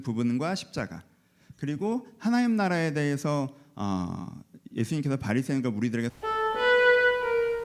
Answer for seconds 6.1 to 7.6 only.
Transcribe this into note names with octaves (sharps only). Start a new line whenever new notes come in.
A4
B4
A#4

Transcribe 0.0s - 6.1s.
부분과 십자가 그리고 하나님 나라에 대해서 어, 예수님께서 바리새인과 무리들에게